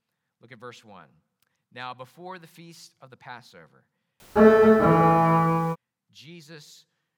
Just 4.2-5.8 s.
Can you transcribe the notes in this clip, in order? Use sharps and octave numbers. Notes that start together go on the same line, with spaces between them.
A3
E3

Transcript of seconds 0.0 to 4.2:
Look at verse 1. Now, before the feast of the Passover,